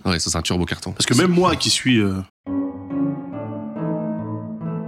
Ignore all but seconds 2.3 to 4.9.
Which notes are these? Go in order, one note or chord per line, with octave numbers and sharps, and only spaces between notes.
G2 C#4
D3 F3 C#4
A2 D4
E3 A3 D#4
A2
E3 A3